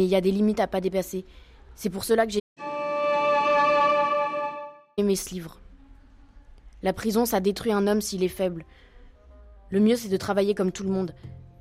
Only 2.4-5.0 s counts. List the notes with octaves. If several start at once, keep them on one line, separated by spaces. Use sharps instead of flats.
D5 A5